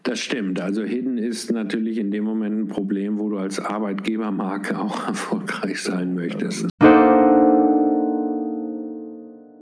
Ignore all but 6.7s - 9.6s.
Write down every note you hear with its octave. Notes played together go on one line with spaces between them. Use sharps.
A#3 D4 D#4 A4 C5 F#5